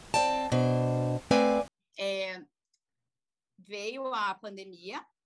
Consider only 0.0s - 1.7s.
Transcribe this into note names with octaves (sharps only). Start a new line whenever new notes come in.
C4 D5 G5 A5
B2 D4 C5
A3 C4 B4 D5 F5 G#5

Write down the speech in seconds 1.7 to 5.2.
é, veio a pandemia,